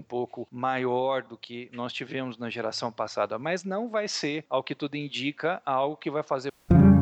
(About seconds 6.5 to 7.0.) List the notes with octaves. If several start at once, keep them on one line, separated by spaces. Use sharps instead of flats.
F2 C#3 F3
G3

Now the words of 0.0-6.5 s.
pouco maior do que nós tivemos na geração passada, mas não vai ser, ao que tudo indica, algo que vai fazer